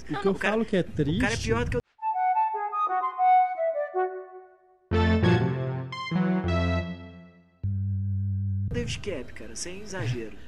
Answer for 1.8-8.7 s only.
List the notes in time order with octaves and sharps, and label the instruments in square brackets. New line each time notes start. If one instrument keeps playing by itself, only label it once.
[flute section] A5
F#5
A5
G#4
D#6
F#4
C6
F#5
E5
D5
F#4
[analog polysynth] F2 A3 A4 A6
G2 A#2 F3 F#4 A5 G#6
C3
C6
E3 F#3
F2 E5
[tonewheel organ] G2